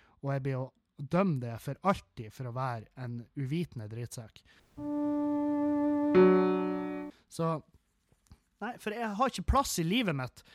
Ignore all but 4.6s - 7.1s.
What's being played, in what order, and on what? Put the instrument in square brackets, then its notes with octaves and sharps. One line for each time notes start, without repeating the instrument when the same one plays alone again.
[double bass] D4
[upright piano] F#3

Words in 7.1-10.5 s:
Så Nei, for jeg har ikke plass i livet mitt.